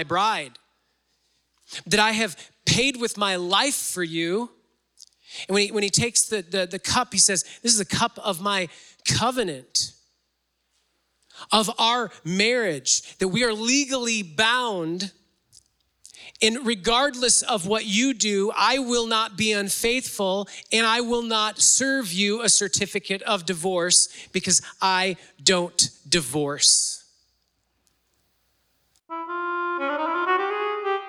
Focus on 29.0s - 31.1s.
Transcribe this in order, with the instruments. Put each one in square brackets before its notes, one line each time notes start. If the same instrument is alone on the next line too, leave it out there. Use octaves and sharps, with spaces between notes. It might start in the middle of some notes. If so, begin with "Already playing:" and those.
[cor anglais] E4
F4
C#4
D4
D#4
E4
F4
F#4
G4
G#4
G4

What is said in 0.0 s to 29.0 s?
bride, that I have paid with my life for you and when he, when he takes the, the, the cup, he says, This is a cup of my covenant, of our marriage, that we are legally bound. And regardless of what you do, I will not be unfaithful and I will not serve you a certificate of divorce because I don't divorce.